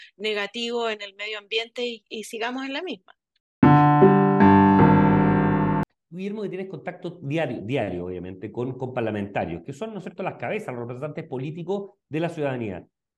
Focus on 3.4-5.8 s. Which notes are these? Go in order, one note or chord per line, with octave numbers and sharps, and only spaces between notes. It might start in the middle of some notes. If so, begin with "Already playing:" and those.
D3
G3
G2
G#1